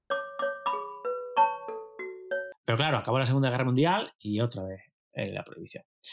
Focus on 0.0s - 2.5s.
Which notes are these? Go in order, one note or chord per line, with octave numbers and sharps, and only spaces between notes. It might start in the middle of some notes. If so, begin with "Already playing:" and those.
C#5 D6
C#5 D6
B5 D6
G#4
B4
C#5 A5 C#6
A4
F#4
C#5